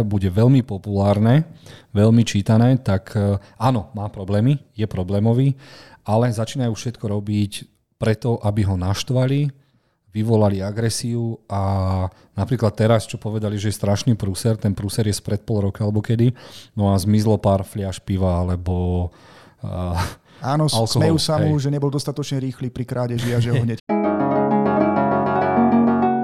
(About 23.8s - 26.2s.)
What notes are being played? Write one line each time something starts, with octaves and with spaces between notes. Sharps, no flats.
G#3 E4
F#2 D#4
C#3
G#3 D#4
G#3
F#2
F#2 D#4 E4
C#3
F#2
F#2
F#4
F#2 E4
A#3
A#3
F#2
F#4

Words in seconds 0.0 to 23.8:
bude veľmi populárne, veľmi čítané, tak uh, áno, má problémy, je problémový, ale začínajú všetko robiť preto, aby ho naštvali, vyvolali agresiu a napríklad teraz, čo povedali, že je strašný prúser, ten prúser je spred pol roka alebo kedy, no a zmizlo pár fliaž piva alebo uh, Áno, Alkohol, smejú sa mu, že nebol dostatočne rýchly pri krádeži a že ho hneď